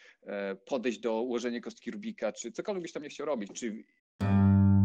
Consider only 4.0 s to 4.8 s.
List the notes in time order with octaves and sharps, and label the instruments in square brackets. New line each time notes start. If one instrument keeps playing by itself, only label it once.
[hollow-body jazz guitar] G2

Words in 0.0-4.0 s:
e, podejść do ułożenia kostki Rubika, czy cokolwiek byś tam nie chciał robić, czy